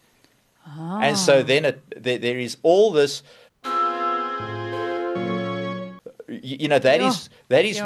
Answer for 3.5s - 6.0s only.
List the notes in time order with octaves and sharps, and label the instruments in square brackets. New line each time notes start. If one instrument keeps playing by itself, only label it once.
[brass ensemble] B3 F4 [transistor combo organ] C4 G#4 [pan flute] E6
[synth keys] A2 [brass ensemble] F4
[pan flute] A4 [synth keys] C5
[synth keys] A#2 F#3 [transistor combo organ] C#4 C#5